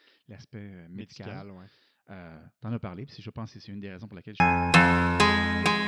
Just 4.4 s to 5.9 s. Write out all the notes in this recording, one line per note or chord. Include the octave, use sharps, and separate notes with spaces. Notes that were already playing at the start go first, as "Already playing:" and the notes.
Already playing: F2 G#5
F2
G#3
G#3